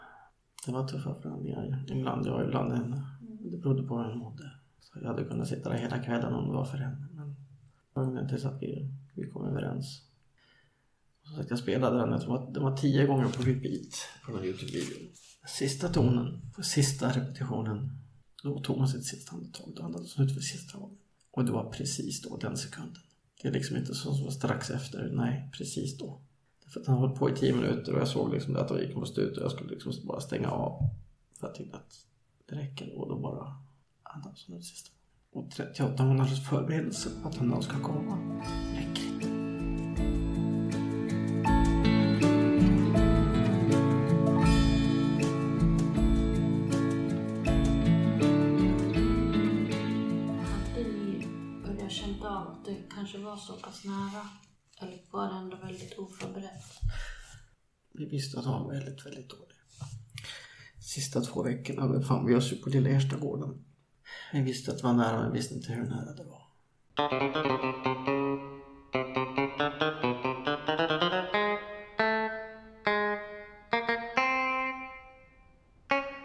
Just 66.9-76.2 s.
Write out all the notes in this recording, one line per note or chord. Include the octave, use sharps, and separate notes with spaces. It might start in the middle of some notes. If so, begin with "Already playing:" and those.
D3
C3
C#3
D#3
C#3
C3
C3
C3
C#3
C3
C3
C#3
D3
D#3
B2
C3
D3
D#3
E3
D#3
F3
F#3
G#3
A3
G#3
A#3
A#3
C4
C#4